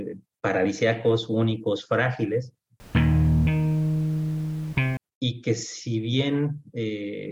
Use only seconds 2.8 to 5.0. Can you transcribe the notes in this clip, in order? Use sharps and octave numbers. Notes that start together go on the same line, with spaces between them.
D#2 A#2 D#3
D#3
C3